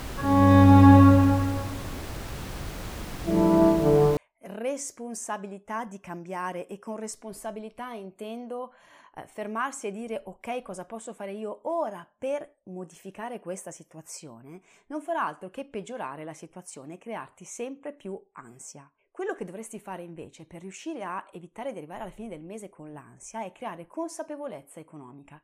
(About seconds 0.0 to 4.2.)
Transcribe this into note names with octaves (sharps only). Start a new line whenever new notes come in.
G2 C#4
E3 F3 G3 A3 D4 E4
D3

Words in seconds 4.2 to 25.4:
responsabilità di cambiare e con responsabilità intendo eh, fermarsi e dire ok cosa posso fare io ora per modificare questa situazione non farà altro che peggiorare la situazione e crearti sempre più ansia. Quello che dovresti fare invece per riuscire a evitare di arrivare alla fine del mese con l'ansia è creare consapevolezza economica.